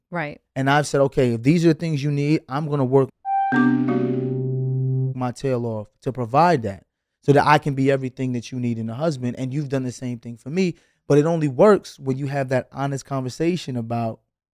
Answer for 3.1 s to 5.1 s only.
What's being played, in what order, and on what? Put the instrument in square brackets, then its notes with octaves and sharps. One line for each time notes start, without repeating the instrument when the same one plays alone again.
[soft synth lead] G5
[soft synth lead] C3 [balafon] B3 D4 D6
[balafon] G3 A#3 F#4